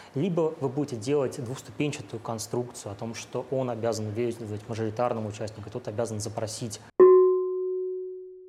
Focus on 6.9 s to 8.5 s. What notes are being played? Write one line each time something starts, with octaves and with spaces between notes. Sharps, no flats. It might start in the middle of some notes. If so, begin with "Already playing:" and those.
F#4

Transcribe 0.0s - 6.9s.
Либо вы будете делать двуступенчатую конструкцию о том, что он обязан выявить мажоритарному участнику, тот обязан запросить